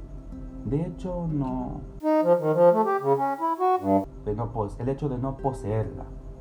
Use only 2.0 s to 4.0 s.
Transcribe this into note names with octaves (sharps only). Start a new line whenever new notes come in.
D#4
F3
D#3
F3
A3
G4
C#3
C#4
E4
F#4
G2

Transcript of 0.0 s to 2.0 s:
De hecho, no,